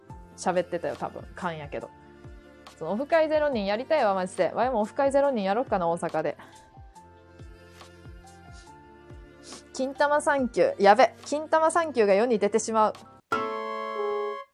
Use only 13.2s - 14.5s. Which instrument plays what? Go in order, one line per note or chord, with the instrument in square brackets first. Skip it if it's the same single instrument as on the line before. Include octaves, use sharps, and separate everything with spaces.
[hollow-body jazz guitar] A3 [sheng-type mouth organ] C#5 C6 [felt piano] E6
[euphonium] G#4